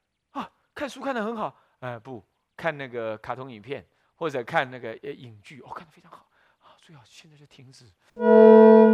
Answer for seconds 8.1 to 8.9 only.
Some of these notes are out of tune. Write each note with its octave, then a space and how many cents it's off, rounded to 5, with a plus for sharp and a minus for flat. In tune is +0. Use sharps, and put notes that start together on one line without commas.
A3 +0 B4 -40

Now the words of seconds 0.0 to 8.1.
啊，看书看得很好，哎，不看那个卡通影片或者看那个呃影剧，哦，看得非常好啊，最好现在就停止，